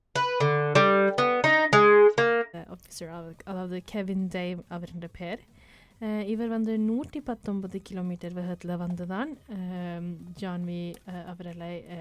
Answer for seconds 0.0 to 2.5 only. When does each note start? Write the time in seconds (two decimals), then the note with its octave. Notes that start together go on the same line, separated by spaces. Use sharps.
0.16 B4
0.40 D3
0.75 G3
1.18 B3
1.44 D#4
1.73 G#3
2.18 A#3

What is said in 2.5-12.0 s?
ஆஃபீஸர் அதாவது கெவின் டேவ் அவருடைய பேர் இவர் வந்து நூற்றி பத்தொன்பது கிலோமீட்டர் வேகத்தில் வந்து தான் அஹ், ஜான்வி அஹ், அவர்களை